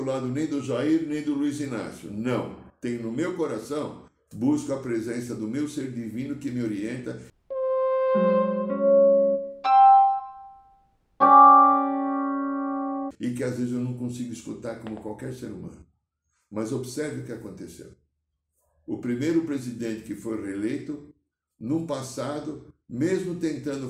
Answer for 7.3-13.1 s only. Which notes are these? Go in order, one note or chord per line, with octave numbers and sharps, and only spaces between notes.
C5
F#3 G#3
C#4
G5 C6 E6
C#4 G4 D5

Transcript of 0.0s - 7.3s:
lado nem do Jair, nem do Luiz Inácio. Não. Tenho no meu coração, busco a presença do meu ser divino que me orienta